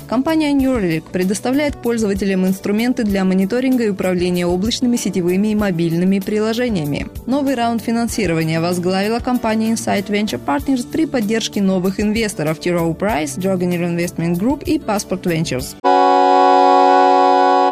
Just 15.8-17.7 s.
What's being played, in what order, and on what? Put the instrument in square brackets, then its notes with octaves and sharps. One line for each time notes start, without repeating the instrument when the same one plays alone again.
[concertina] C#4 F#4 B4